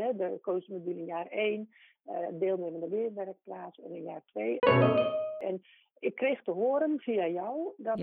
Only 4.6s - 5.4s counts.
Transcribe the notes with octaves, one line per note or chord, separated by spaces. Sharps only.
B4
B2 A3 C#4 C#5
D#5
D#5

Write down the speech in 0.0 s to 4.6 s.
Hè. De koosmodule in jaar 1, uh, deelnemende leerwerkplaats en in jaar 2.